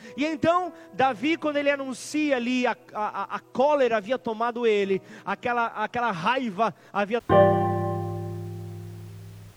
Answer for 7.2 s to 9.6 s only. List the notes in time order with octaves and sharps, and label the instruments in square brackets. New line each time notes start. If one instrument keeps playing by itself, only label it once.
[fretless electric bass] G#2 E3 G3 [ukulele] F4 G4 D5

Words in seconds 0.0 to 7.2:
E então, Davi, quando ele anuncia ali, a, a, a cólera havia tomado ele, aquela, aquela raiva havia